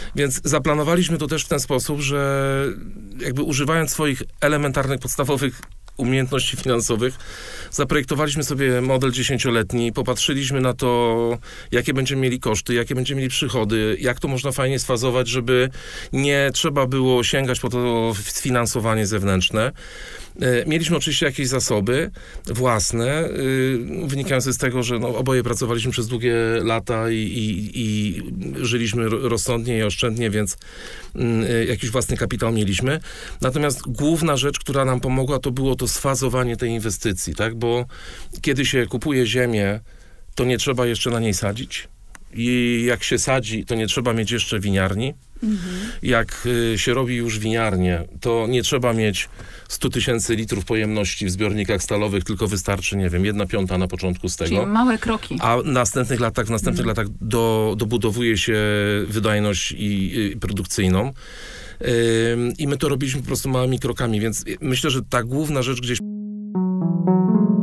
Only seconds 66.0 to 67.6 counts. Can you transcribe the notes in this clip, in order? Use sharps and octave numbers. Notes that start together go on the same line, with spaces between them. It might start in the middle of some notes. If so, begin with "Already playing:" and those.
Already playing: G#3
F#3
E3
F#3
A3
G#3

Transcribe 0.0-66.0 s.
Więc zaplanowaliśmy to też w ten sposób, że jakby używając swoich elementarnych, podstawowych umiejętności finansowych, zaprojektowaliśmy sobie model dziesięcioletni, popatrzyliśmy na to, jakie będziemy mieli koszty, jakie będziemy mieli przychody, jak to można fajnie sfazować, żeby nie trzeba było sięgać po to sfinansowanie zewnętrzne. E, Mieliśmy oczywiście jakieś zasoby własne, y, wynikające z tego, że no, oboje pracowaliśmy przez długie lata i, i, i żyliśmy ro- rozsądnie i oszczędnie, więc mm, y, jakiś własny kapitał mieliśmy. Natomiast główna rzecz, która nam pomogła, to było to sfazowanie tej inwestycji, tak? Bo kiedy się kupuje ziemię, to nie trzeba jeszcze na niej sadzić. I jak się sadzi, to nie trzeba mieć jeszcze winiarni. Jak y, się robi już winiarnię, to nie trzeba mieć 100 tysięcy litrów pojemności w zbiornikach stalowych, tylko wystarczy, nie wiem, jedna piąta na początku z Czyli tego. małe kroki. A w następnych latach, w następnych latach do, dobudowuje się wydajność i, i produkcyjną. I my to robiliśmy po prostu małymi krokami, więc myślę, że ta główna rzecz gdzieś